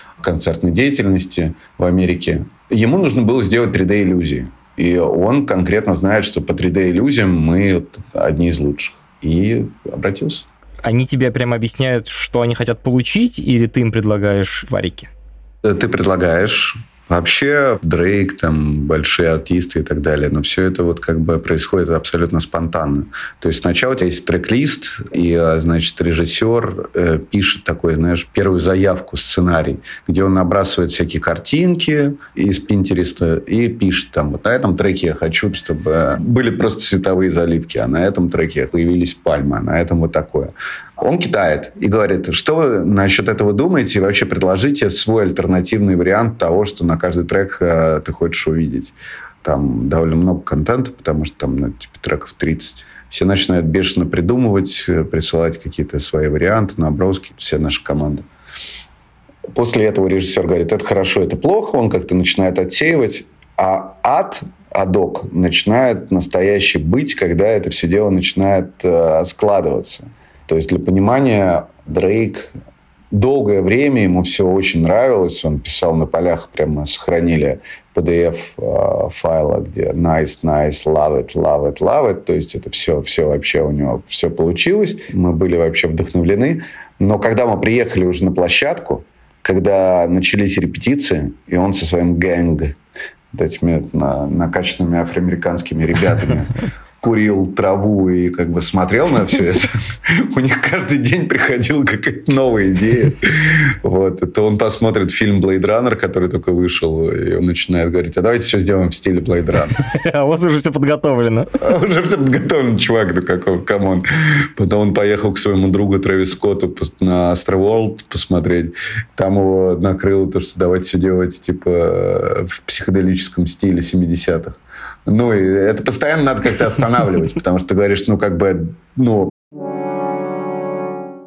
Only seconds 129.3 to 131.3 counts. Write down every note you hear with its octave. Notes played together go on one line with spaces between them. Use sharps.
D3 F#3 G3 C#4 D4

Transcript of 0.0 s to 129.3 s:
в концертной деятельности в Америке, ему нужно было сделать 3D-иллюзии. И он конкретно знает, что по 3D-иллюзиям мы одни из лучших. И обратился. Они тебе прямо объясняют, что они хотят получить, или ты им предлагаешь варики? Ты предлагаешь, Вообще Дрейк, там, большие артисты и так далее, но все это вот как бы происходит абсолютно спонтанно. То есть сначала у тебя есть трек-лист, и, а, значит, режиссер э, пишет такой, знаешь, первую заявку, сценарий, где он набрасывает всякие картинки из Пинтереста и пишет там, вот на этом треке я хочу, чтобы были просто цветовые заливки, а на этом треке появились пальмы, а на этом вот такое. Он кидает и говорит, что вы насчет этого думаете, и вообще предложите свой альтернативный вариант того, что на каждый трек э, ты хочешь увидеть. Там довольно много контента, потому что там ну, типа, треков 30. Все начинают бешено придумывать, э, присылать какие-то свои варианты, наброски, все наша команда. После этого режиссер говорит, это хорошо, это плохо, он как-то начинает отсеивать, а ад, адок, начинает настоящий быть, когда это все дело начинает э, складываться. То есть для понимания Дрейк долгое время ему все очень нравилось. Он писал на полях, прямо сохранили PDF э, файла, где nice, nice, love it, love it, love it. То есть это все, все вообще у него все получилось. Мы были вообще вдохновлены. Но когда мы приехали уже на площадку, когда начались репетиции, и он со своим гэнг, вот этими накачанными афроамериканскими ребятами курил траву и как бы смотрел на все это, у них каждый день приходила какая-то новая идея. Вот. Это он посмотрит фильм «Blade Runner», который только вышел, и он начинает говорить, а давайте все сделаем в стиле «Blade Runner». А у вас уже все подготовлено. А уже все подготовлено, чувак, ну какой, come on. Потом он поехал к своему другу Трэвис Скотту на Astroworld посмотреть. Там его накрыло то, что давайте все делать типа в психоделическом стиле 70-х. Ну, и это постоянно надо как-то останавливать, потому что ты говоришь, ну, как бы, ну,